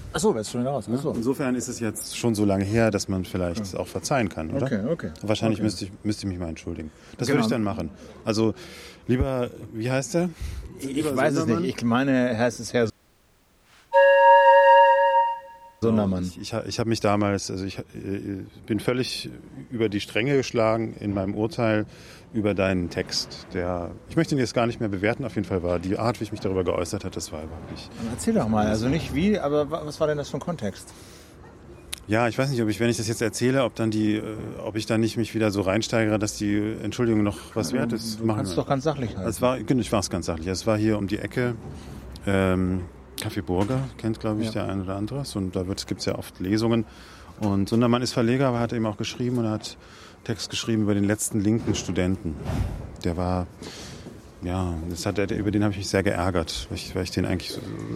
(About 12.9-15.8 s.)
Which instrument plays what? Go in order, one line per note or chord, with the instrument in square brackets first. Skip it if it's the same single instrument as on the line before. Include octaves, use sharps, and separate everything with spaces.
[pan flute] C#5 [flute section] A#5